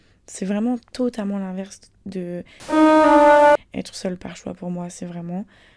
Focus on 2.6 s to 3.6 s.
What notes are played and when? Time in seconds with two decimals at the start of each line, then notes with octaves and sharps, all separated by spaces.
2.70 D#4
3.04 D4